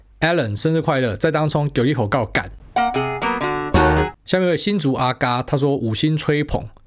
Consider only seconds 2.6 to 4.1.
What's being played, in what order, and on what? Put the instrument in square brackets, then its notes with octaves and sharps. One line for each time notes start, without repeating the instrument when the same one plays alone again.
[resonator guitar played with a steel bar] A#3 F#5
C3 G#4
F#3 A#3 B3
D3 F#4
[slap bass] D#2 [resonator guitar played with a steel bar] A3 F#4 C#5
[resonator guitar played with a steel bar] F#3 G#4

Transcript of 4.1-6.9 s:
下面一位新竹阿嘎，他说五星吹捧。